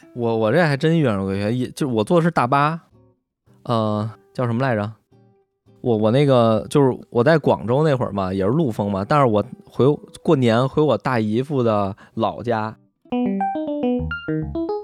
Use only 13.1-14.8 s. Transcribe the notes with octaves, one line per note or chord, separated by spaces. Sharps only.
B3
G3
G5
D#4
D4
B3
D#2
F6
D#3
C#2
E4
G#4